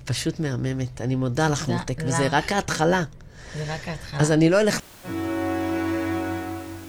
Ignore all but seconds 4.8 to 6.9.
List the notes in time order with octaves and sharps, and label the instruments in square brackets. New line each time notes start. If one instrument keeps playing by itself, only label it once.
[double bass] F#2 [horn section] F#3 [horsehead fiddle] E4